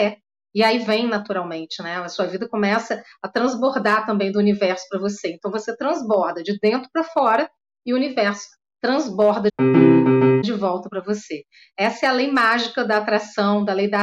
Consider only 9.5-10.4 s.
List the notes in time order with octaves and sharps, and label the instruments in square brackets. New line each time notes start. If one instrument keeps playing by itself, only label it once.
[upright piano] C3
C3 E3
C3
C3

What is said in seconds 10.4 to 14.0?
de volta para você. Essa é a lei mágica da atração, da lei da